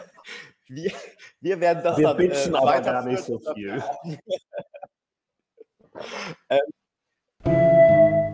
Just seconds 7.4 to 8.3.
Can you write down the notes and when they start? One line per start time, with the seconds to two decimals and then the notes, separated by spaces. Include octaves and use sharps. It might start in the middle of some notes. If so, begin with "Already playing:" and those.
7.46 C#3 E3 F3 E5
7.89 G#2 D#3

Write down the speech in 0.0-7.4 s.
wir, wir werden das wir dann äh, aber gar nicht so viel. ähm,